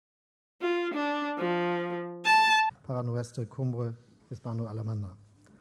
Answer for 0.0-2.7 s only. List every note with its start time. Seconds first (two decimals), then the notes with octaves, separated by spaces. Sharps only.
0.62 F4
0.94 D4
1.38 F3
2.25 A5